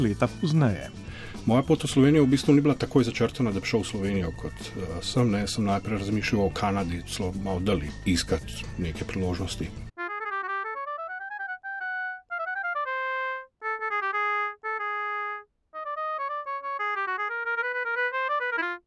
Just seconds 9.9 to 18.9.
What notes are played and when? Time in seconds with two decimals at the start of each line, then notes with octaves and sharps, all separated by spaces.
9.98 F4
10.09 G#4
10.21 A4
10.25 G#4
10.31 G4
10.43 F#4
10.48 G4
10.64 A4
10.75 C#5
10.87 D5
10.98 E5
11.08 F#5
11.20 G5
11.31 G#5
11.39 G5
11.48 F#5
11.64 G5
11.80 F#5
12.31 F5
12.39 E5
12.47 F#5
12.55 G5
12.64 F5
12.75 D5
12.86 C5
13.63 A4
13.80 A4
13.91 G#4
14.02 G4
14.13 G#4
14.64 A4
14.80 G#4
15.75 D#5
15.85 D5
15.97 D#5
16.19 C#5
16.29 D5
16.46 C#5
16.63 C#5
16.79 G#4
16.96 G4
17.08 F#4
17.18 G#4
17.30 A#4
17.46 A#4
17.57 A#4
17.63 B4
17.74 B4
17.85 A#4
17.96 B4
18.13 C5
18.29 D5
18.40 B4
18.52 A#4
18.58 E4
18.62 F4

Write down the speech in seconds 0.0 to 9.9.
leta pozneje. Moja pot v Slovenijo v bistvu ni bila takoj začrtana, da bi šel v Slovenijo kot uh, sem. Ne, sem najprej razmišljal o Kanadi, zelo malo dali iskati neke priložnosti.